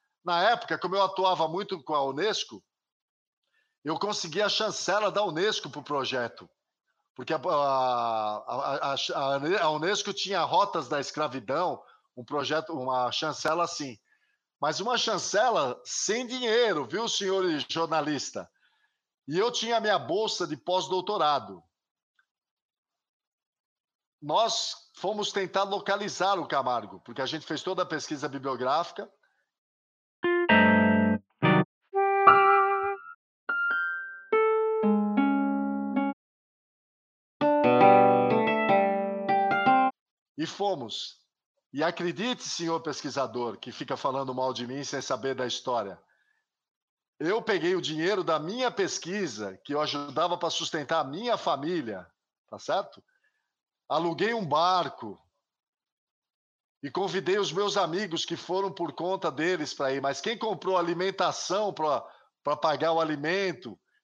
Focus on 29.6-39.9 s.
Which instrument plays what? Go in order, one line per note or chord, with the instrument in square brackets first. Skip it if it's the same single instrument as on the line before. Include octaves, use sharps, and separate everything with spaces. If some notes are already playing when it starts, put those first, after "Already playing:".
[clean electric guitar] F4
G2 A3 C5 D#5 E5 A#5
C2 D#3 F#3 D5
[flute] G4
[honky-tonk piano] D6 E6 F6
[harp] F6
G6
A4
G#3
C#4
C#4
[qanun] D4
B2
G3
A3
E5
G3
G4
F5
C4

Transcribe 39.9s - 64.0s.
e fomos. E acredite, senhor pesquisador, que fica falando mal de mim sem saber da história. Eu peguei o dinheiro da minha pesquisa, que eu ajudava para sustentar a minha família, tá certo? Aluguei um barco e convidei os meus amigos que foram por conta deles para ir, mas quem comprou alimentação para pagar o alimento,